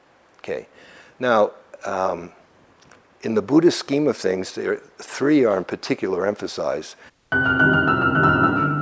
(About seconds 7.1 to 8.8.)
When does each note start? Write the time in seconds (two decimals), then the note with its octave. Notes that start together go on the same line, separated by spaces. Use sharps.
7.32 C3 F#6
7.45 F6
7.59 D#3 G3 F#6
7.73 F6
7.87 C3 E6
8.01 F6
8.15 D#3 G3 F#6
8.23 E6
8.29 F6
8.43 D3 E6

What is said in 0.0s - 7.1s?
Okay. Now, um, in the Buddhist scheme of things, there three are in particular emphasized.